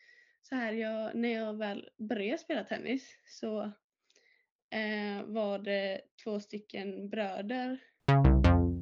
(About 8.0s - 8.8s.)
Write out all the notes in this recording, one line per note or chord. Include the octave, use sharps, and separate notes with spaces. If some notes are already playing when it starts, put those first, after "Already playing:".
C#3
C2
F2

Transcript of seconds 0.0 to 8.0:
så här jag, när jag väl började spela tennis så eh, var det två stycken bröder.